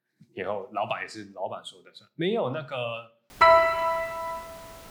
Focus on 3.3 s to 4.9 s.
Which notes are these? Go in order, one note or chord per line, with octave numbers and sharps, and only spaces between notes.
E5 B5 E6 B6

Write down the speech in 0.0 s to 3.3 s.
然后老板也是老板说的算，没有那个